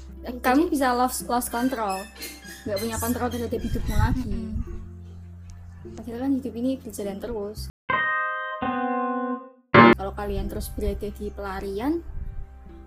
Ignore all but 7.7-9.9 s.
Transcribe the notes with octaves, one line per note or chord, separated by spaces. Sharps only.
C5 D#5
B3 C4
A#2 D#3 G3 D4